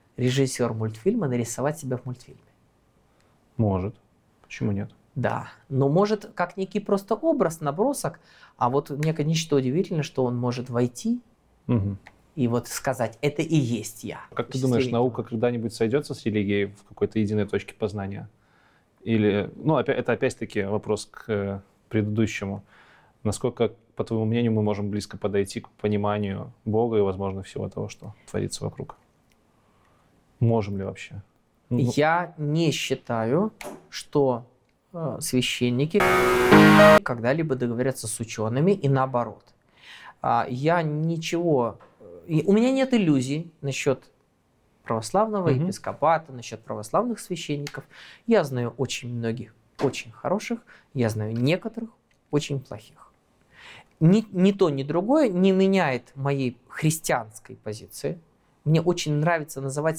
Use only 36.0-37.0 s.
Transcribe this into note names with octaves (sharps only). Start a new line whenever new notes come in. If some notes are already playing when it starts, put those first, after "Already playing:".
Already playing: C#2 B2 F#3
G#2 D#3 G#3
D#5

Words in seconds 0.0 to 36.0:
режиссер мультфильма нарисовать себя в мультфильме? Может. Почему нет? Да, но может как некий просто образ, набросок, а вот некое нечто удивительное, что он может войти Мгм. И вот сказать, это и есть я. Как ты думаешь, наука когда-нибудь сойдется с религией в какой-то единой точке познания? Или, ну, это опять-таки вопрос к э, предыдущему. Насколько, по твоему мнению, мы можем близко подойти к пониманию Бога и, возможно, всего того, что творится вокруг? Можем ли вообще? Ну, Я не считаю, что э, священники